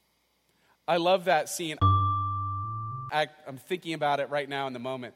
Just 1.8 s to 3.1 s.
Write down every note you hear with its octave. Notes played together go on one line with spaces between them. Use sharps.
G2 D6
A2
C3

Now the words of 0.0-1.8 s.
I love that scene.